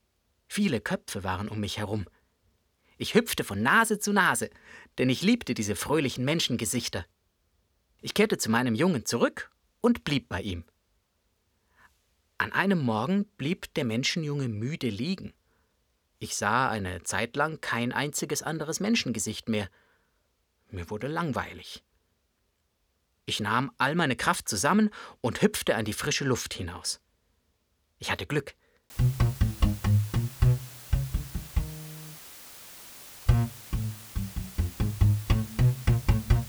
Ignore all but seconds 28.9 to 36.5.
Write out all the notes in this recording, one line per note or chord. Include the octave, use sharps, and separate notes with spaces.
B2
A#2
A2
G#2
G#2
A#2
B2
C#3
D3
D#3
D#3
A#2
A2
G2
F#2
F2
G#2
G#2
A2
B2
A#2
A2
A#2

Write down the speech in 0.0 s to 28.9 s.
Viele Köpfe waren um mich herum. Ich hüpfte von Nase zu Nase, denn ich liebte diese fröhlichen Menschengesichter. Ich kehrte zu meinem Jungen zurück und blieb bei ihm. An einem Morgen blieb der Menschenjunge müde liegen. Ich sah eine Zeit lang kein einziges anderes Menschengesicht mehr. Mir wurde langweilig. Ich nahm all meine Kraft zusammen und hüpfte an die frische Luft hinaus. Ich hatte Glück.